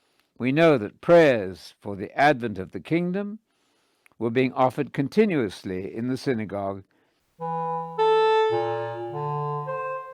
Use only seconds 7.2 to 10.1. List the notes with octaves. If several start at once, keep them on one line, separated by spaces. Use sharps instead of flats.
E3
A4
A#2
D3
C5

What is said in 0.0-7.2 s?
We know that prayers for the advent of the kingdom were being offered continuously in the synagogue